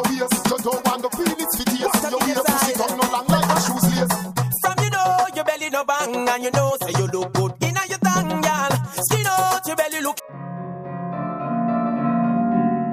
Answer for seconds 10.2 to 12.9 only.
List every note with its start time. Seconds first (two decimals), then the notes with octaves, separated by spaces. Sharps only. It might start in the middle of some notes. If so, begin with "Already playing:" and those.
Already playing: A4 B4 C#5 D#5
10.28 C#3 F3
10.57 F#2
10.84 C#3 F3
11.12 D2 D5 E5
11.39 D3 F3 A#3 C#4 D#5 F5
11.67 D2 D5 E5
11.86 D5 E5
11.95 D3 F3 A#3 C#4
12.05 D#5 F5
12.23 G2 D#5 F5
12.51 D3 F#3 A3 C#4